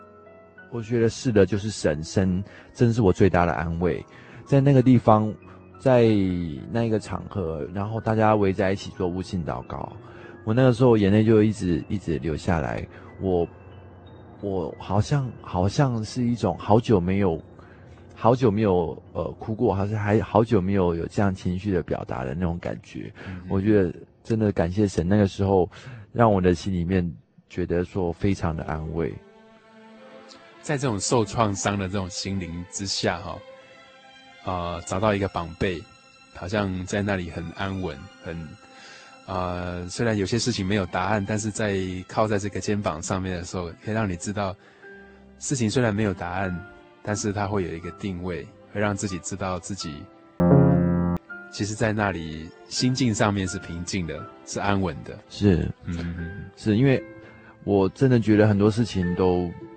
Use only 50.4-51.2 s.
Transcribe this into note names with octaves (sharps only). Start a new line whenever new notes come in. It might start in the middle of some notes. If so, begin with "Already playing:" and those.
Already playing: F2
C#3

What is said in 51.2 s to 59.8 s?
其实在那里心境上面是平静的，是安稳的。是，嗯嗯，是因为我真的觉得很多事情都